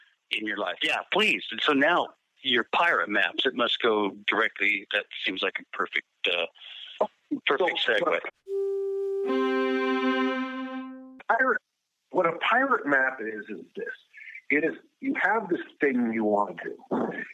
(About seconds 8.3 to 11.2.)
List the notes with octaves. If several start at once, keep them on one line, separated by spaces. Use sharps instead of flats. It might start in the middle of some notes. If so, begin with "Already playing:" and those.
G4
C4